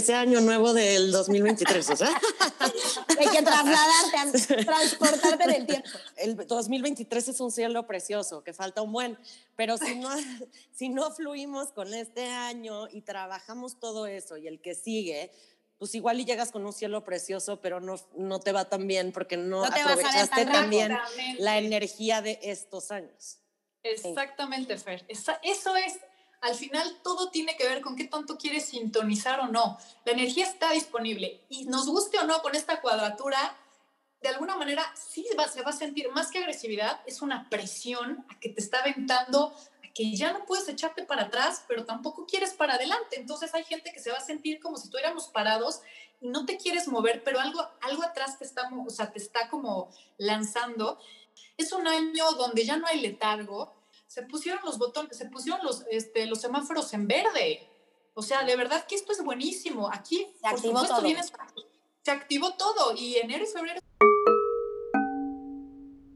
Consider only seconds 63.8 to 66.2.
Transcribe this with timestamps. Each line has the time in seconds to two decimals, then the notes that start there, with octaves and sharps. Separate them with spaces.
64.01 G#4
64.27 A#4
64.94 C#4